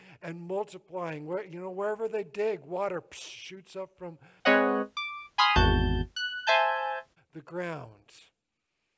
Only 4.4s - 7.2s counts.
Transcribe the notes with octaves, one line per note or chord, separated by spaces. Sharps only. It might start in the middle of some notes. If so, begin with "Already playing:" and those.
G#3 C4 B4 C#5 D#5 F#5
D6
G#5 B5 C6 D#6 F6
G#1 E2 F#4 A5 G6
F#6
C5 E5 G#5 A5 G6